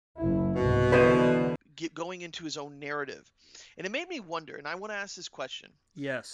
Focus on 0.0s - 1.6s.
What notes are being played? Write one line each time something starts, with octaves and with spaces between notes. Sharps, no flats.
F#1 E4
C2 G#2 B2
D3 E3 B4 C5 D#5